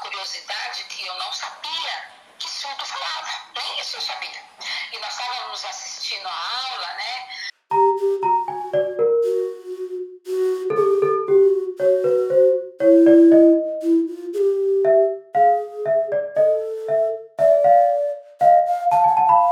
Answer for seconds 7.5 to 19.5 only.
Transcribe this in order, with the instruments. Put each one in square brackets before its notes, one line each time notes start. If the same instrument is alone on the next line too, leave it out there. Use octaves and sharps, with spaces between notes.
[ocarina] G4 [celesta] A#5
[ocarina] G4
[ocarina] F#4 [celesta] A#5
[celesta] G#5
D5
A#4
[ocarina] F#4
F#4
[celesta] A4
[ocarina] G4 [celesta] G#4
[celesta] A4
[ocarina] F#4 [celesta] G4
[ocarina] F#4 [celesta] C#5
[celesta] B4
C5
[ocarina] E4 [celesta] C#5
[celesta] D5
D#5
[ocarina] E4
F4
G#4
G4
[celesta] E5
[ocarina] G#4 [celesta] F5
[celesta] E5
D5
[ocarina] A4 [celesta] D#5
[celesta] E5
[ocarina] D5 [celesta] E5
[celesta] F5
[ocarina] D#5 [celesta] F5
[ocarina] F5
[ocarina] F5 [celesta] A5
[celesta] G#5
[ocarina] F#5
[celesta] A5
[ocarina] F5 [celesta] B5